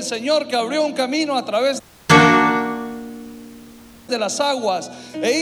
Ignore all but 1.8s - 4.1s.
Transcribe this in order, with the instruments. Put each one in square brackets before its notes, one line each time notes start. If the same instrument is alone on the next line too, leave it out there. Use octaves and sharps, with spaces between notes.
[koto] A#3 D4 F#4